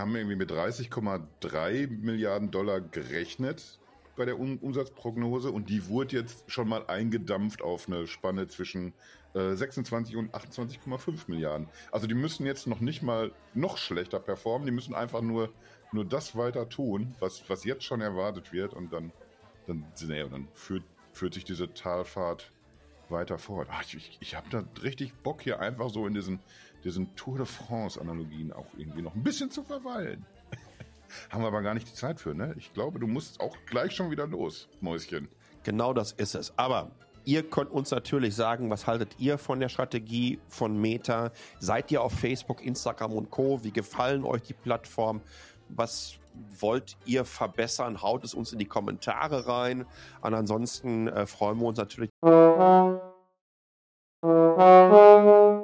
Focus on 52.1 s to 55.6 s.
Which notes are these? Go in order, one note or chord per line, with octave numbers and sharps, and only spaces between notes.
E3
F#3
E3
F#3
G#3
G#3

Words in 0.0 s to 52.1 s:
haben irgendwie mit 30,3 Milliarden Dollar gerechnet bei der um Umsatzprognose und die wurde jetzt schon mal eingedampft auf eine Spanne zwischen äh, 26 und 28,5 Milliarden. Also die müssen jetzt noch nicht mal noch schlechter performen, die müssen einfach nur, nur das weiter tun, was, was jetzt schon erwartet wird und dann, dann, nee, dann führt, führt sich diese Talfahrt weiter fort. Ach, ich ich, habe da richtig Bock hier einfach so in diesen, diesen Tour de France-Analogien auch irgendwie noch ein bisschen zu verweilen. Haben wir aber gar nicht die Zeit für, ne? Ich glaube, du musst auch gleich schon wieder los, Mäuschen. Genau das ist es. Aber ihr könnt uns natürlich sagen, was haltet ihr von der Strategie von Meta? Seid ihr auf Facebook, Instagram und Co? Wie gefallen euch die Plattform? Was wollt ihr verbessern? Haut es uns in die Kommentare rein. Und ansonsten äh, freuen wir uns natürlich